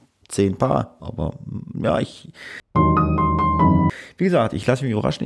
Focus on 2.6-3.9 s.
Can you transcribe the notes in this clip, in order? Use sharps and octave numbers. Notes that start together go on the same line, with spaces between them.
E1 D#2 D#3 F#3 C6
D#6
C6
C6
F#1 E2 C3 D#3 B5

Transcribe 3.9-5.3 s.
wie gesagt, ich lasse mich überraschen.